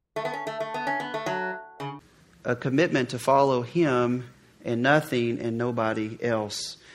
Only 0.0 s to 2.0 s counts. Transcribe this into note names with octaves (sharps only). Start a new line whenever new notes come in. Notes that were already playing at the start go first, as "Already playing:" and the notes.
A3
B3
C#4
A3
A3
B3
C#4
B3
A3
F#3
C#3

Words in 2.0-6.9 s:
a commitment to follow Him and nothing and nobody else.